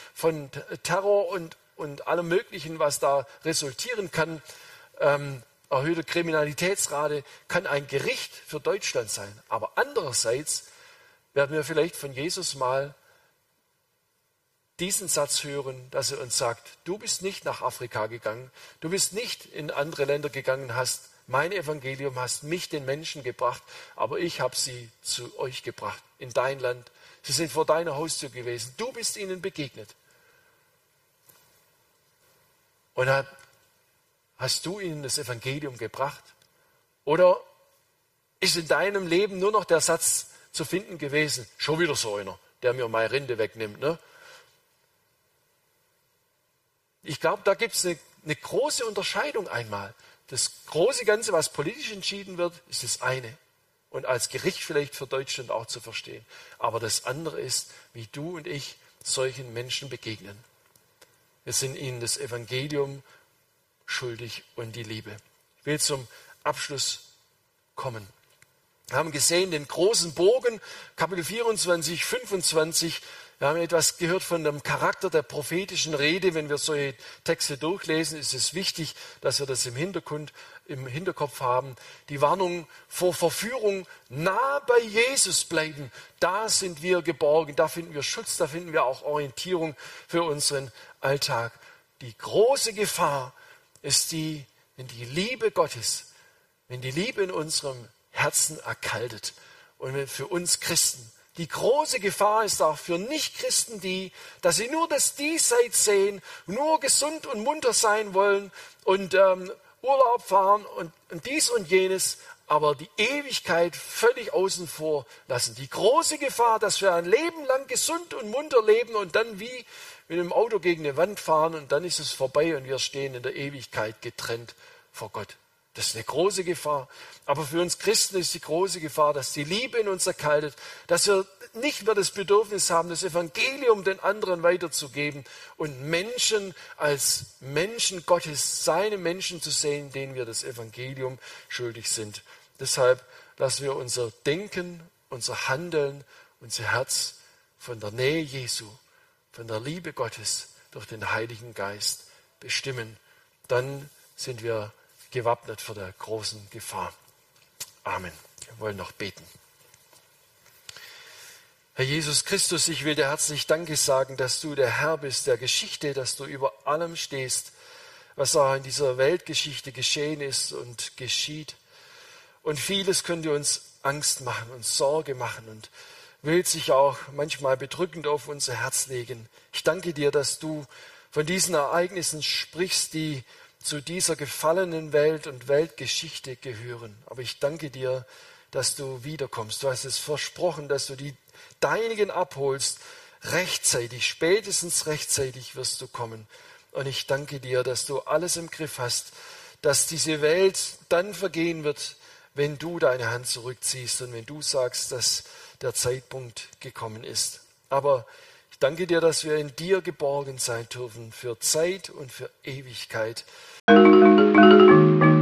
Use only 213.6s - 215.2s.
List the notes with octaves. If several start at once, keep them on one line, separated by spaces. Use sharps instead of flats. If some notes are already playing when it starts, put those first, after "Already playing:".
G#3 D#4 A#4
F#4
D#4
F#4
G#3 D#4
G#4
G#3 D#4
F#4
G#4
F#4
D#3 A#3 D#4
D#3 A#3 D#4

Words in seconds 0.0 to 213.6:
von Terror und, und allem Möglichen, was da resultieren kann, ähm, erhöhte Kriminalitätsrate, kann ein Gericht für Deutschland sein. Aber andererseits werden wir vielleicht von Jesus mal diesen Satz hören, dass er uns sagt, du bist nicht nach Afrika gegangen, du bist nicht in andere Länder gegangen, hast mein Evangelium, hast mich den Menschen gebracht, aber ich habe sie zu euch gebracht, in dein Land. Sie sind vor deiner Haustür gewesen, du bist ihnen begegnet. Und hast du ihnen das Evangelium gebracht? Oder ist in deinem Leben nur noch der Satz zu finden gewesen, schon wieder so einer, der mir meine Rinde wegnimmt, ne? Ich glaube, da gibt es eine, eine große Unterscheidung einmal. Das große Ganze, was politisch entschieden wird, ist das eine. Und als Gericht vielleicht für Deutschland auch zu verstehen. Aber das andere ist, wie du und ich solchen Menschen begegnen. Wir sind ihnen das Evangelium schuldig und die Liebe. Ich will zum Abschluss kommen. Wir haben gesehen den großen Bogen, Kapitel 24, 25 wir haben etwas gehört von dem Charakter der prophetischen Rede. Wenn wir solche Texte durchlesen, ist es wichtig, dass wir das im, Hintergrund, im Hinterkopf haben. Die Warnung vor Verführung, nah bei Jesus bleiben. Da sind wir geborgen, da finden wir Schutz, da finden wir auch Orientierung für unseren Alltag. Die große Gefahr ist die, wenn die Liebe Gottes, wenn die Liebe in unserem Herzen erkaltet und für uns Christen die große Gefahr ist auch für Nichtchristen die, dass sie nur das Diesseits sehen, nur gesund und munter sein wollen und ähm, Urlaub fahren und, und dies und jenes, aber die Ewigkeit völlig außen vor lassen. Die große Gefahr, dass wir ein Leben lang gesund und munter leben und dann wie mit dem Auto gegen eine Wand fahren und dann ist es vorbei und wir stehen in der Ewigkeit getrennt vor Gott. Das ist eine große Gefahr. Aber für uns Christen ist die große Gefahr, dass die Liebe in uns erkaltet, dass wir nicht mehr das Bedürfnis haben, das Evangelium den anderen weiterzugeben und Menschen als Menschen Gottes, seine Menschen zu sehen, denen wir das Evangelium schuldig sind. Deshalb lassen wir unser Denken, unser Handeln, unser Herz von der Nähe Jesu, von der Liebe Gottes durch den Heiligen Geist bestimmen. Dann sind wir gewappnet vor der großen Gefahr. Amen. Wir wollen noch beten. Herr Jesus Christus, ich will dir herzlich Danke sagen, dass du der Herr bist der Geschichte, dass du über allem stehst, was auch in dieser Weltgeschichte geschehen ist und geschieht. Und vieles könnte uns Angst machen und Sorge machen und will sich auch manchmal bedrückend auf unser Herz legen. Ich danke dir, dass du von diesen Ereignissen sprichst, die zu dieser gefallenen Welt und Weltgeschichte gehören. Aber ich danke dir, dass du wiederkommst. Du hast es versprochen, dass du die Deinigen abholst. Rechtzeitig, spätestens rechtzeitig wirst du kommen. Und ich danke dir, dass du alles im Griff hast, dass diese Welt dann vergehen wird, wenn du deine Hand zurückziehst und wenn du sagst, dass der Zeitpunkt gekommen ist. Aber ich danke dir, dass wir in dir geborgen sein dürfen für Zeit und für Ewigkeit.